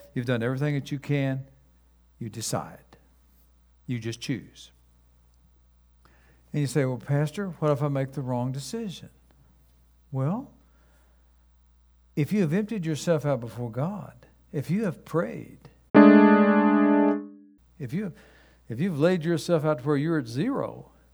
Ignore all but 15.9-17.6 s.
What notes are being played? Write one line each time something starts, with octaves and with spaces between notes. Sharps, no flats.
G#3 A3 D4 G#4